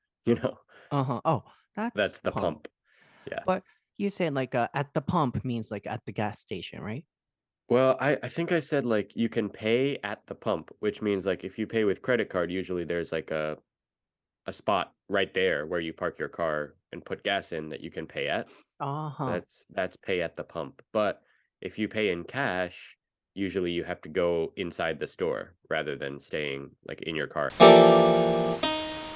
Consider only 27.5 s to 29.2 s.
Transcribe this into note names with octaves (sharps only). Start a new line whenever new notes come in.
E3 F3 A#3 G4 A4 D5
D#4